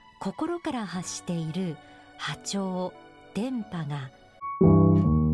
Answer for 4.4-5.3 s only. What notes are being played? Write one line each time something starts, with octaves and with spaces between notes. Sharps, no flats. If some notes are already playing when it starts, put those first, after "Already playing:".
Already playing: C#6
G2 E3 G3
D#2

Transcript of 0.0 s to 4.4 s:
心から発している波長電波が